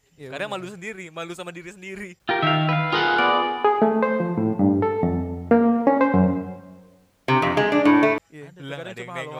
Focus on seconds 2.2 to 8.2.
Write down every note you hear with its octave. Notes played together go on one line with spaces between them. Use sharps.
F4 G4 A#4
D#3 E5 F5
B4 F5
F4 G#4 A#4 F#5
B3 D5
G#4
A3
C5
F3
A2
G2
A4
F2
A#3
C#4
C5
F#2
C3
F2
G#3
D4
A2
A3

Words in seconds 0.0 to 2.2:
Iya, kadang bener. malu sendiri, malu sama diri sendiri.